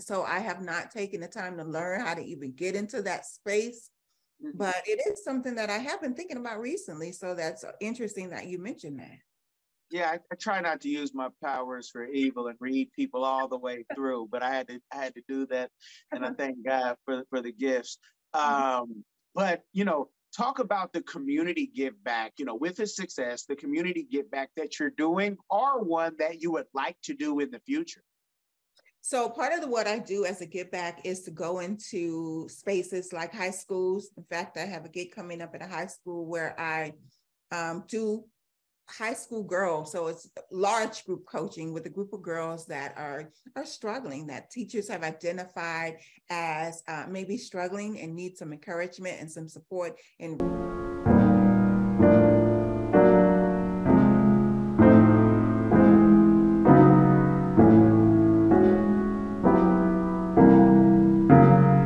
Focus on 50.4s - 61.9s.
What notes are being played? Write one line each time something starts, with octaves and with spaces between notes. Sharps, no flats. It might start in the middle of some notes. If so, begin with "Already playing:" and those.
Already playing: F3 A3 C#4
A#2 G3 B3 D#4
A2 F3 A#3 D4
F#3 A#3 D4 F#4
C3 F3 G#3
A2 F3 A3 C4 D#4
E3 G#3 C4
C#3 F#3 B3 D#4 F#4
A2 E3 A3 C#4
G#3 C#4 F#4
F#3 B3 E4 G4
C3 E3 G3 A#3
C#3 F#3 A#3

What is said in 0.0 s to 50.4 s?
So I have not taken the time to learn how to even get into that space. Mm-hmm. But it is something that I have been thinking about recently. So that's interesting that you mentioned that. Yeah, I, I try not to use my powers for evil and read people all the way through, but I had to I had to do that, and I thank God for for the gifts. Mm-hmm. Um, but you know, talk about the community give back. You know, with the success, the community give back that you're doing, or one that you would like to do in the future. So part of the, what I do as a give back is to go into spaces like high schools. In fact, I have a gig coming up at a high school where I um, do high school girls. So it's large group coaching with a group of girls that are are struggling, that teachers have identified as uh, maybe struggling and need some encouragement and some support and